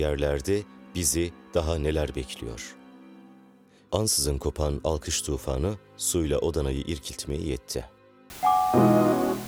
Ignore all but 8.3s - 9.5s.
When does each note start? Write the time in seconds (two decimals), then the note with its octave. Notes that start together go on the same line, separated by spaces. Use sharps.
8.43 F#5 G#5 D6
8.73 B2 E3 G#3 D#4 F4 D#5
9.12 C#4 F#4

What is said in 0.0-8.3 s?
yerlerde bizi daha neler bekliyor. Ansızın kopan alkış tufanı suyla odanayı irkiltmeye yetti.